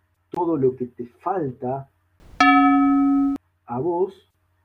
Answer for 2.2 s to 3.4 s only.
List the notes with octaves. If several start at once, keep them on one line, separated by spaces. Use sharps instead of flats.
C#4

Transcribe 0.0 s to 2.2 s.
todo lo que te falta